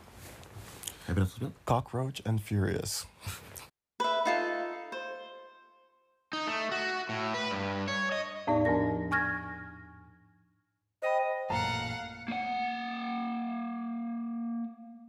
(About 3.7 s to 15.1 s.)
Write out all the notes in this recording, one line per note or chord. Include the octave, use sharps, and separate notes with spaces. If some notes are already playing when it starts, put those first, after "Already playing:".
B4 E5
D#4 F4 A4
C5
D#4
A3
F#4
A2
B4
G2
C#5
D#5
E2 A2 B3 D#4 D5
G#2 F3 D4 A#4 A#6
G#5 C#6 F6 G#6 A#6
C5 D#5 G5 B5
A1 F#2 A#2 F5 F#5 A5 A#5
A#3 F#5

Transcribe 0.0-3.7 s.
Heb je dat gespeeld? Cockroach and Furious. We